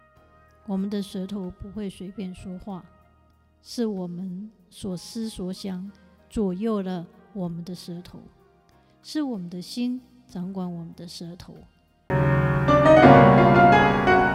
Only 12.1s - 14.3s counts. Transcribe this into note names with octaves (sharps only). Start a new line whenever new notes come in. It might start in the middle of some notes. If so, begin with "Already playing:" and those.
Already playing: D#2 C#3 F#3
D4 D5
D#4 D#5
F#5
C#2 B2 G3 A#3 C#4 F4 F5
F4 F5
F4 F5
G#4 G#5
F#4 F#5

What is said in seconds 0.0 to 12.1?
我们的舌头不会随便说话，是我们所思所想左右了我们的舌头，是我们的心掌管我们的舌头。